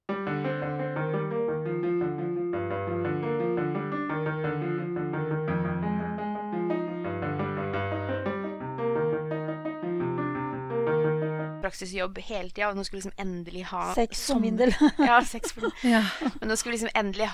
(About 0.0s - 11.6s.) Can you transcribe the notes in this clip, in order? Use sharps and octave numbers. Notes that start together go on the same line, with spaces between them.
G3
D3
C4
D3
C4
D#3
G3
A#3
D#3
F3
F3
D3
F3
F3
G2
G2
F3
D3
A#3
F3
D3
G3
D4
D#3
D#3
D3
F3
F3
D3
D#3
D#3
F2
F2
G#3
G#3
G#3
G#3
F3
D#4
F3
G2
D3
G3
G2
G2
D#4
C4
G3
D#4
C3
A#3
D#3
D#3
D#4
D#4
D#4
F3
C3
D4
C3
C3
A#3
D#3
D#3
D#4
D#4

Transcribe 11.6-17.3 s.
praksisjobb hele tida. Og nå skulle liksom endelig ha Sex for min del. ja, sex for ja. Men nå skulle liksom endelig